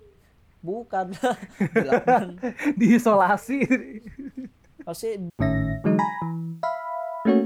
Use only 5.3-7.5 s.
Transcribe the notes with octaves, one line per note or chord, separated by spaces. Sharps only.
G#1 A2 D#3 C#4 E5 A#6
D3 E3 F#3 G#3 D#4
G#5 A#5 B5 A#6
E3
E5 F5 B5
A3 A#3 C#4 F#4 C#5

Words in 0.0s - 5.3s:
bukan. Diisolasi. Maksudnya